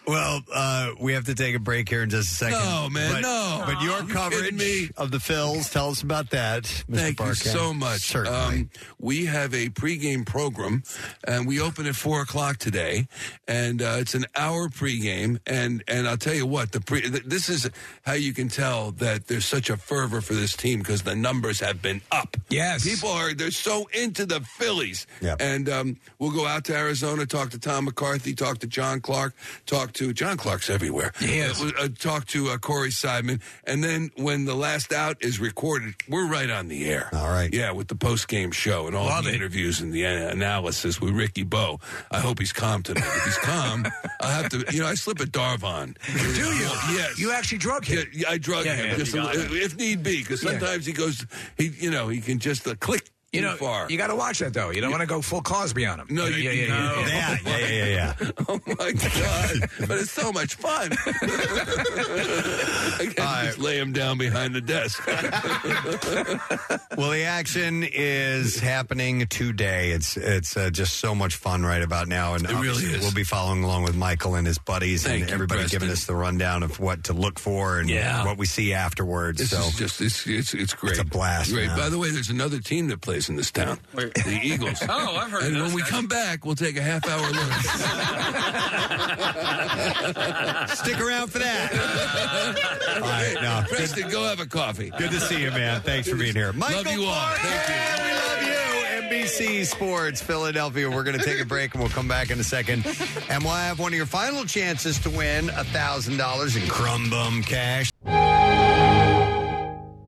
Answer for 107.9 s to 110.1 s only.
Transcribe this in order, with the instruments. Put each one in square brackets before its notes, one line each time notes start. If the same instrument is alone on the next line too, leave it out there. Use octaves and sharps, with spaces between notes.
[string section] G#1 D#2 G#4 G5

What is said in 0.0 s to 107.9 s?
Well, uh, we have to take a break here in just a second. No, man, but, no. But your You coverage kidding me? of the Phils, tell us about that, Mr. Thank you so much. Certainly. Um, we have a pregame program, and we open at four o'clock today, and uh, it's an hour pregame. And and I'll tell you what, the pre- th- this is how you can tell that there's such a fervor for this team because the numbers have been up. Yes. people are they're so into the Phillies. Yep. And um, we'll go out to Arizona, talk to Tom McCarthy, talk to John Clark, talk to John Clark's everywhere. He is. Uh, uh, talk to uh, Corey Seidman, and then when the last out is recorded, we're right on the air. All right. Yeah, with the post game show and all Love the it. interviews and the analysis with Ricky Bo. I hope he's calm tonight. If he's calm, I have to. You know, I slip a Darvon. Do you? Yes. You actually drug him. yeah, I drug Yeah, him yeah, just a, got if need be, because Yeah. sometimes he goes, he you know, he can just uh, click You know, far. you got to watch that though. You don't want to go full Cosby on him. No, you- yeah, yeah, no. yeah, yeah, yeah, yeah, yeah. Oh my god! but it's so much fun. I can just lay him down behind the desk. well, the action is happening today. It's it's uh, just so much fun right about now, and It really is. We'll be following along with Michael and his buddies, Thank and you, everybody Preston. giving us the rundown of what to look for and Yeah. what we see afterwards. This so just it's it's, it's great. It's a blast, Great. man. By the way, there's another team that plays in this town, the Eagles. Oh, I've heard And of when those we guys. come back, we'll take a half hour lunch. stick around for that. all right, no, good, Preston, go have a coffee. good to see you, man. Thanks for being here, Michael. Love you all. Clark. Thank you. Yeah, we love you. NBC Sports Philadelphia. We're going to take a break and we'll come back in a second. And we'll have one of your final chances to win $1,000 in Crumb Bum cash.